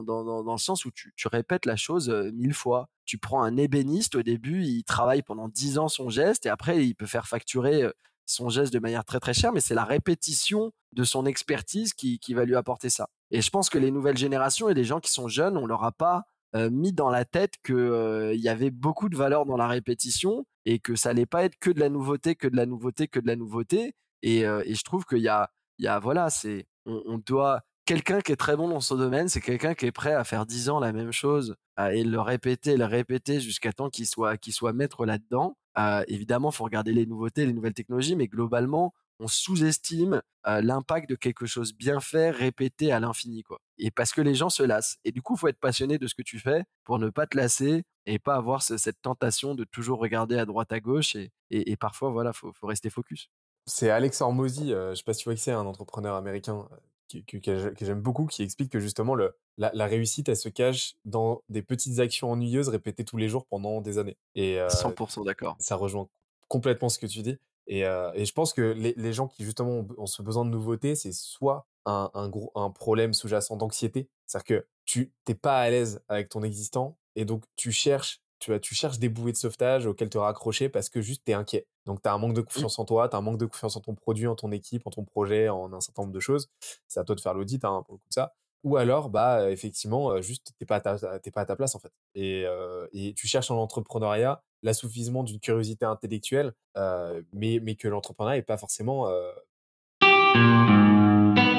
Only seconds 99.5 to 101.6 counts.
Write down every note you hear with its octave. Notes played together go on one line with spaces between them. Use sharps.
G4
A#2
G#2
B3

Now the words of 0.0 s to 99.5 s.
dans, dans le sens où tu, tu répètes la chose euh, mille fois. Tu prends un ébéniste, au début, il travaille pendant dix ans son geste et après, il peut faire facturer euh, son geste de manière très très chère, mais c'est la répétition de son expertise qui, qui va lui apporter ça. Et je pense que les nouvelles générations et les gens qui sont jeunes, on leur a pas euh, mis dans la tête que euh, il y avait beaucoup de valeur dans la répétition et que ça allait pas être que de la nouveauté, que de la nouveauté, que de la nouveauté. Et, euh, et je trouve qu'il y a, il y a voilà, c'est on, on doit quelqu'un qui est très bon dans son domaine, c'est quelqu'un qui est prêt à faire dix ans la même chose et le répéter, le répéter jusqu'à temps qu'il soit qu'il soit maître là-dedans. Euh, évidemment, faut regarder les nouveautés, les nouvelles technologies, mais globalement, on sous-estime euh, l'impact de quelque chose bien fait répété à l'infini quoi. Et parce que les gens se lassent. Et du coup, faut être passionné de ce que tu fais pour ne pas te lasser et pas avoir cette tentation de toujours regarder à droite à gauche et, parfois voilà, faut, faut rester focus. C'est Alex Hormozy, euh, je sais pas si tu vois que c'est un entrepreneur américain euh, que, que, j'aime beaucoup, qui explique que justement le, la, la, réussite, elle se cache dans des petites actions ennuyeuses répétées tous les jours pendant des années. Et 100% d'accord. Ça rejoint complètement ce que tu dis. Et, euh, et je pense que les, les, gens qui justement ont, ce besoin de nouveauté, c'est soit un, un, gros, un problème sous-jacent d'anxiété, c'est-à-dire que tu t'es pas à l'aise avec ton existant et donc tu cherches, tu, vois, tu cherches des bouées de sauvetage auxquelles te raccrocher parce que juste t'es inquiet. Donc tu as un manque de confiance en toi, tu as un manque de confiance en ton produit, en ton équipe, en ton projet, en un certain nombre de choses. C'est à toi de faire l'audit hein, pour le coup de ça. Ou alors, bah effectivement, euh, juste t'es pas à ta, t'es pas à ta place en fait. Et, euh, et tu cherches en entrepreneuriat l'assouvissement d'une curiosité intellectuelle, euh, mais, mais que l'entrepreneur n'est pas forcément euh,